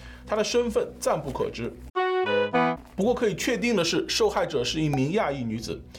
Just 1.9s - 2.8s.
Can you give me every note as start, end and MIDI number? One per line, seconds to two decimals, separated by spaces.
1.97 2.21 66
2.27 2.47 44
2.27 2.47 71
2.53 2.71 52
2.53 2.71 59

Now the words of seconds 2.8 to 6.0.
不过可以确定的是，受害者是一名亚裔女子，